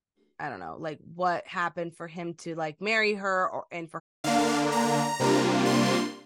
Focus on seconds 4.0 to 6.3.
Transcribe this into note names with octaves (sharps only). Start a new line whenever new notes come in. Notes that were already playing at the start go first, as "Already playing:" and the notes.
D3 A#3 D4 F5
A#5
C3 G3 A#3 D4 F4
C6